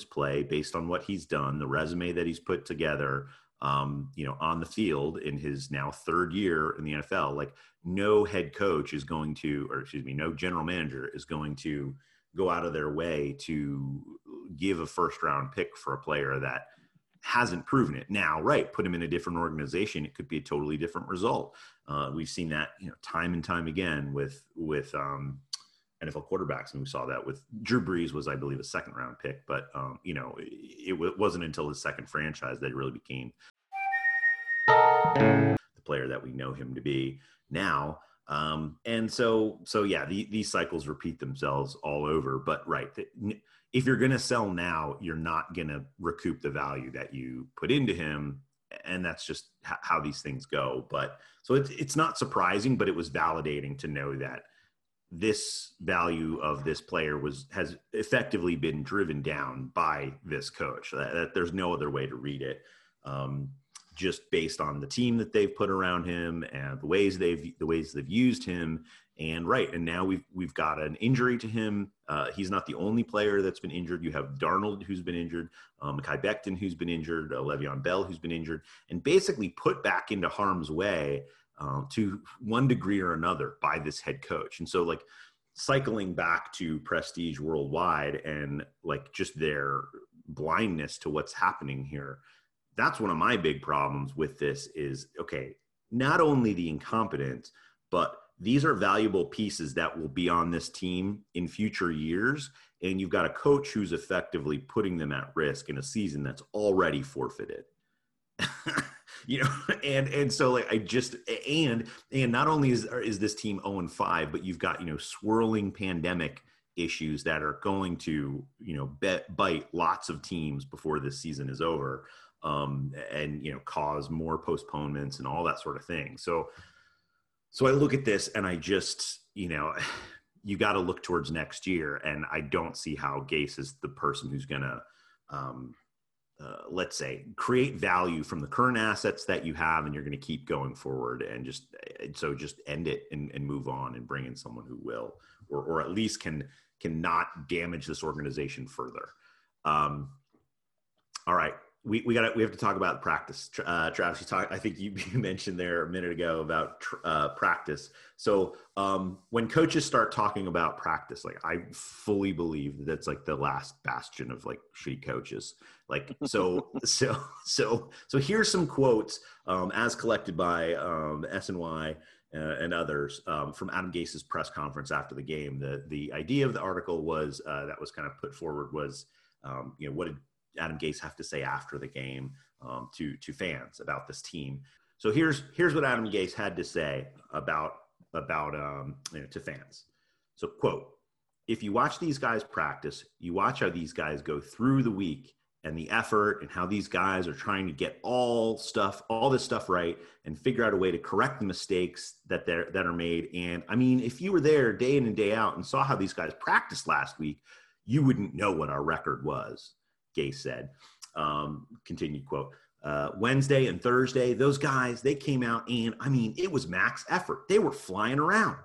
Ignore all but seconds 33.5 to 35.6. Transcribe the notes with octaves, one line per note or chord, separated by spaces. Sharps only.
G5
A#6
A4 A#4 D#5 F#5
A2 C#3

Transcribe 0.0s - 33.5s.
play, based on what he's done, the resume that he's put together, um, you know, on the field in his now third year in the NFL, like no head coach is going to, or excuse me, no general manager is going to go out of their way to give a first round pick for a player that hasn't proven it. Now, right, put him in a different organization, it could be a totally different result. Uh, we've seen that, you know, time and time again with with um, NFL quarterbacks, and we saw that with Drew Brees was, I believe, a second round pick. But um, you know, it, it, wasn't until his second franchise that he really became